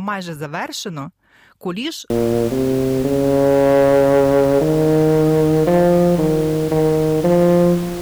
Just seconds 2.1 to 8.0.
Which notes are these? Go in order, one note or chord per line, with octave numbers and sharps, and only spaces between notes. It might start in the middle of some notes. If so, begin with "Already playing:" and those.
Already playing: A#2
C3
C#3
D#3
F3
D#3
D#3
F3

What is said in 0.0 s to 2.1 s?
майже завершено, Куліш